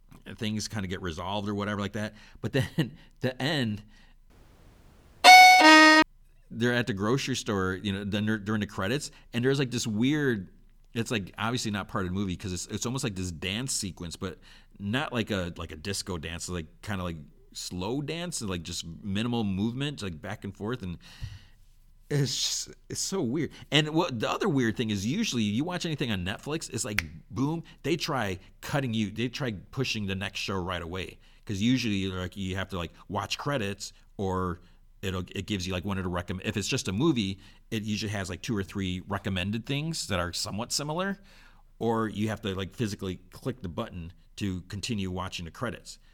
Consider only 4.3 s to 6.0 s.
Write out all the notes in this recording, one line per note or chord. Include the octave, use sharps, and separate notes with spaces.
F#5
D#4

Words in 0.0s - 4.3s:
and things kind of get resolved or whatever like that. But then the end